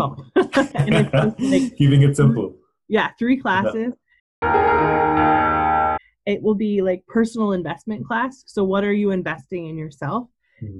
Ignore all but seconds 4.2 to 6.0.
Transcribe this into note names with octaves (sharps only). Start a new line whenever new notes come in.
D#2 A#4
G#4
A#4
D#3
D#2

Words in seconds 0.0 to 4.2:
called. it's like Keeping it simple. yeah, three classes.